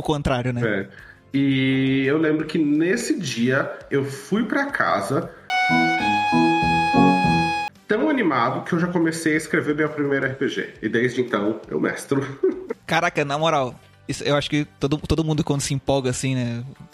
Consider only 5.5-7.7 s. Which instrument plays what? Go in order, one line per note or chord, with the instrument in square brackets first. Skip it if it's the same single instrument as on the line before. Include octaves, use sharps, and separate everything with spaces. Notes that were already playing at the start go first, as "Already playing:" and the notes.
Already playing: [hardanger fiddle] F#5
[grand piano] E3 B3 E4
[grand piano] G#2 [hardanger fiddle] G#5
[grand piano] E3 B3 E4
E2
C#3 F#3 A#3 C#4
E2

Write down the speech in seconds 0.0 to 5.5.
contrário, né? É. E eu lembro que nesse dia eu fui pra casa